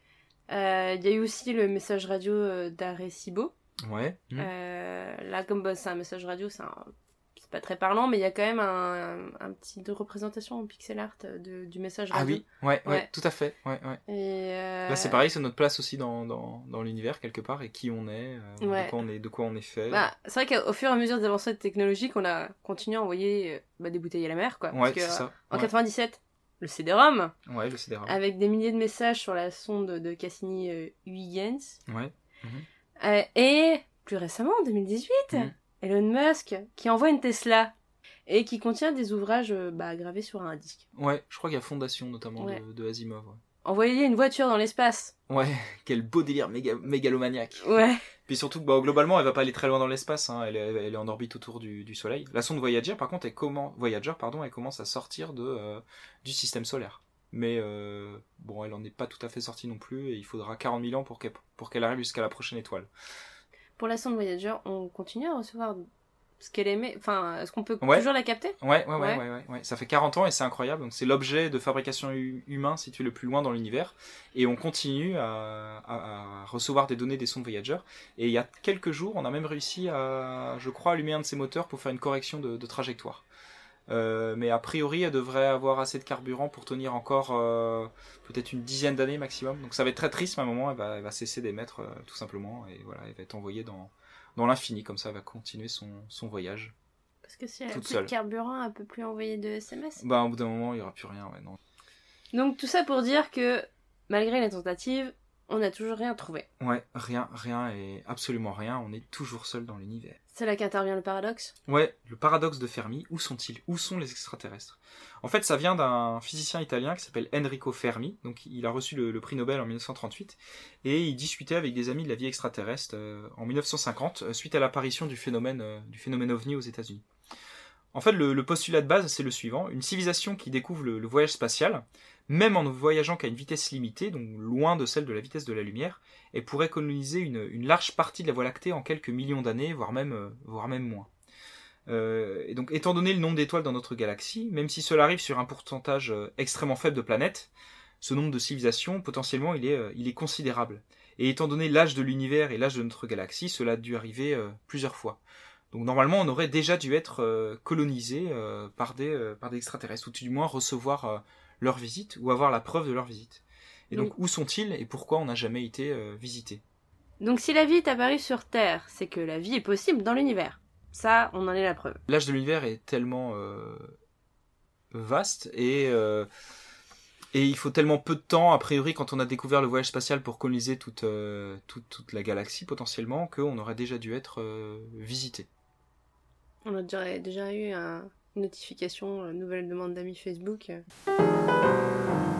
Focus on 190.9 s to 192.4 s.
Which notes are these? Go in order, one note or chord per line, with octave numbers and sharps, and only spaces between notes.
G4
F1 F2 D#3 G#4
B4
C2 B2 C5
G1 F2 D#3